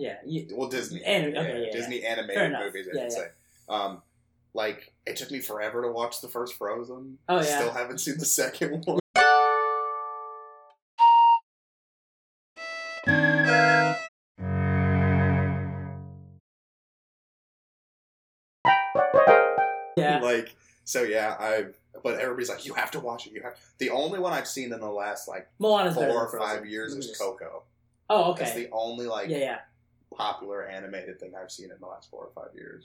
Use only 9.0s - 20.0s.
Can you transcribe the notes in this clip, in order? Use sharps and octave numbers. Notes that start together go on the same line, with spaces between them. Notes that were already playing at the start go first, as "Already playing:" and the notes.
A4 D5 F#5
A#5
E5
D#3 C4 D4 G#6
A#4 B4 E5 F5
F#2 C#3
G5 A#5 B5
C#5 D5 F#5
C5 C#5 D#5
G#4 A#4 C5 D#5 F5 G5
G5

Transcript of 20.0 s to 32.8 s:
Yeah. Like so, yeah. I. But everybody's like, you have to watch it. You have. The only one I've seen in the last like Moana's four or five years is Coco. Oh, okay. That's the only like yeah, yeah, popular animated thing I've seen in the last four or five years.